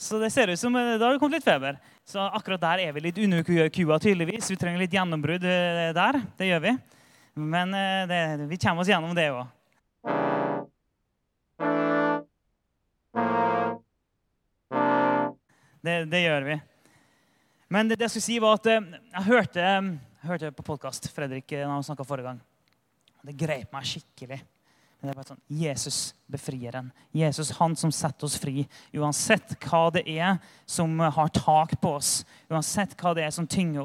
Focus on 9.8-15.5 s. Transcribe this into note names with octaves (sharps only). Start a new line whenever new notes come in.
C#3 E3 G3 A#3 D4
E3 A3 D4
A2 F3 A#3
C3 F3 A#3 D4